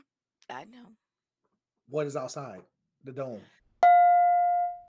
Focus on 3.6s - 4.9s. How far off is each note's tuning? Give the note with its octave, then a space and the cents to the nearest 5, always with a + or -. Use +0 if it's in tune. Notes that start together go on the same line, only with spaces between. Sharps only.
F5 +20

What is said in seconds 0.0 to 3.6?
I know. what is outside the dome?